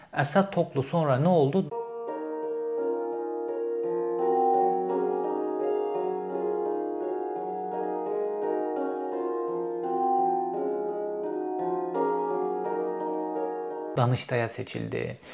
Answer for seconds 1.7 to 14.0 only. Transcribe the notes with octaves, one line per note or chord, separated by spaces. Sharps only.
A#3
D#4 A#4 C#5
A#3
C#4 F4 A#4
D#4
A#4 C#5
F3
C4 F#4 A#4
F#3
A#3 C#4 G#4
D#4
G#4 C#5 F5
F#3
C#4 F4 G#4
D#4
F#4 C#5 F5
F#3
A#3 D#4 G#4
G#3
D#4 F#4 A#4
C#4
F4 C5
F3
C4 F#4 C5
F3
G#3 C#4
G#3
D#4 F#4
F3
A#3 C#4 G#4
F#3
A#3 D#4 A#4
D#4
A#4 C#5
D#4